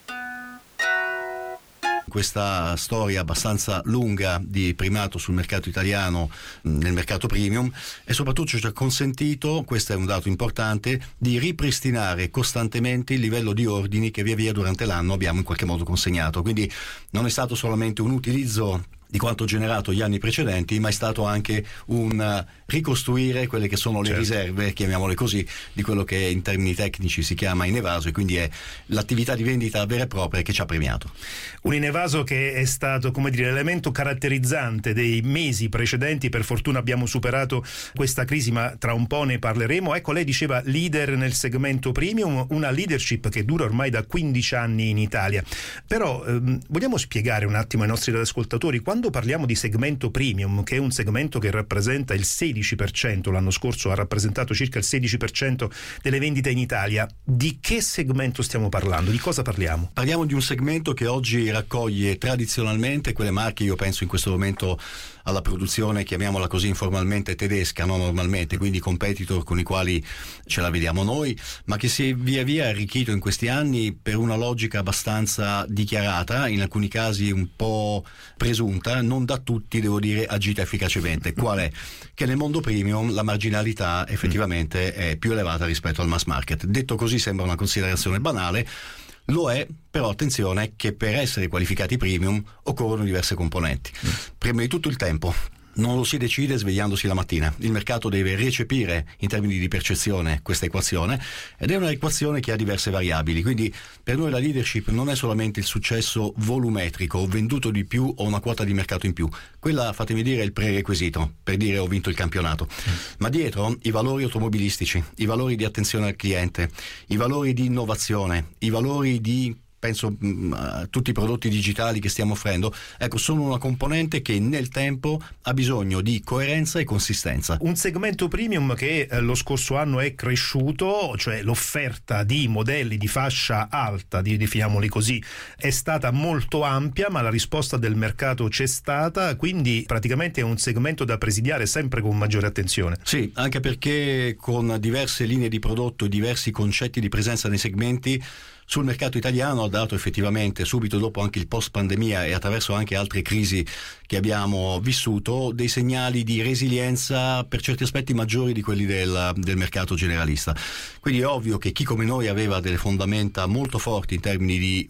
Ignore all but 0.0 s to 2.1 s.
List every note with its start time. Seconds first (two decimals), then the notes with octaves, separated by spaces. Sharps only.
0.08 B3
0.79 F#4 B4 E5 A#5
1.83 F4 G#5